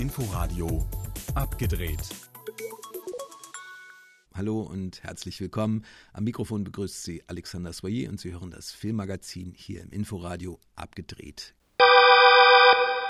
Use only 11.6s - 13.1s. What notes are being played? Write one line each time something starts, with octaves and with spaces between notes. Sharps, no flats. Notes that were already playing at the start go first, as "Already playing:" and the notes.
B4 G5 D6 D#6